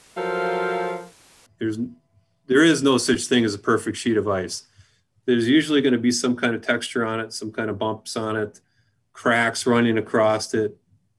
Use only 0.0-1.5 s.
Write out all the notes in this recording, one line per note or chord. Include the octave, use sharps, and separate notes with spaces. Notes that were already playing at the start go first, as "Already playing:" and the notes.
F3 F#3 A4 A#4 C5 F5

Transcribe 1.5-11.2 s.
There's there is no such thing as a perfect sheet of ice. There's usually going to be some kind of texture on it, some kind of bumps on it, cracks running across it.